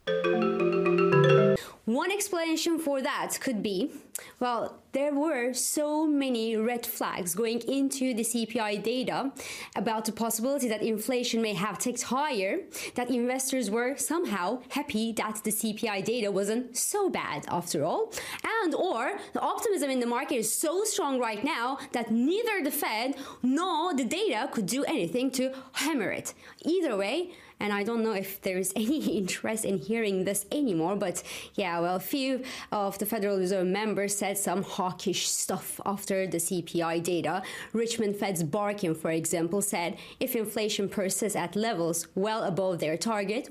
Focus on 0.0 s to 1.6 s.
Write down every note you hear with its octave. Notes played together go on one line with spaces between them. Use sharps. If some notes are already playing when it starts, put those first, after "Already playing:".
F3 A4 C5
F4 A4
A3
G4
F3 F4
G4
F3 F4
G4
D3 G4
C5
G4 A#4
G3